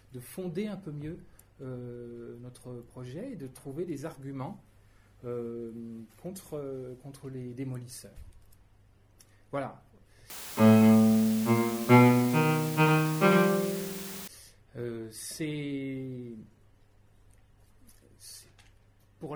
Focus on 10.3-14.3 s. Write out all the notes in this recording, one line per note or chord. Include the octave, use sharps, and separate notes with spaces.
A2
A#2
B2
D#3
D#3
F3 G3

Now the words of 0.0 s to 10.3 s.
de fonder un peu mieux notre projet et de trouver des arguments contre, contre les démolisseurs. Voilà.